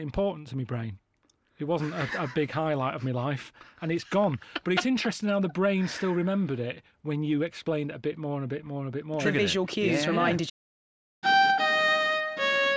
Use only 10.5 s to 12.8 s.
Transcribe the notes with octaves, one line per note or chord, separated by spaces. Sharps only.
G5
D#5
C#5